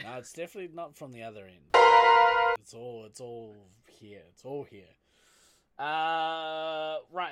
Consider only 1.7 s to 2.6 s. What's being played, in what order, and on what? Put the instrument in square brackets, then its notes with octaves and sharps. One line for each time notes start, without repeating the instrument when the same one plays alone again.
[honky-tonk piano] A#4 B4 F5 A#5 C6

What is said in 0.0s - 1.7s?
no, it's definitely not from the other end.